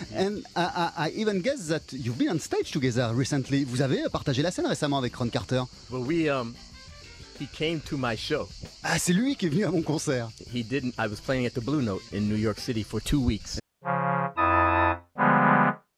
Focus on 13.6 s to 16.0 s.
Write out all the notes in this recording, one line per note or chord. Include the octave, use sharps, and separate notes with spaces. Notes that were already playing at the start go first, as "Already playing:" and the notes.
C#3 F3
F2 E4 A5 D#6
D3 F3 G3 G#3 B3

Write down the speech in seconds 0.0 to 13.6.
And I, I, I even guess that you've been on stage together recently. Vous avez partagé la scène récemment avec Ron Carter. Well, we, um, he came to my show. Ah, c'est lui qui est venu à mon concert. He didn't. I was playing at the Blue Note in New York City for two weeks.